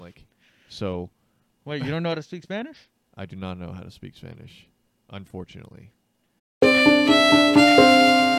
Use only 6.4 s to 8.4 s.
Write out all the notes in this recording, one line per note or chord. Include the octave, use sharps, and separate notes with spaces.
C4 D5
D4
D4 E5
D4
D4 F5
C4